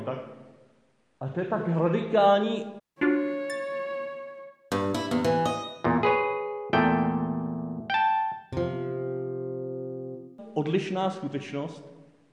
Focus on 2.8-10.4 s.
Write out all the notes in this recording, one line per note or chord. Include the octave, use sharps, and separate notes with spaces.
D4 F4 F#4 C#5
A6
G2
E4
E2
E3
D#5
E2 A#2
G#4 B4 C#5
E2 A#2 A3 G5
G5 A5
C3 F3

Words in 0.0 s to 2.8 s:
tak. A to je tak radikální